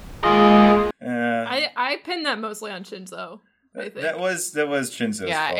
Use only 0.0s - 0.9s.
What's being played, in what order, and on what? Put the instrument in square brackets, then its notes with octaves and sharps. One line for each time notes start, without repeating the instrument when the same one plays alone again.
[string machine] G#3 [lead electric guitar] A#3 D#5 [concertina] F4 G#4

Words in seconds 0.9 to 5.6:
Uh, I I pinned that mostly on Chinzo. I think. that was that was Chinzo's Yeah, fault.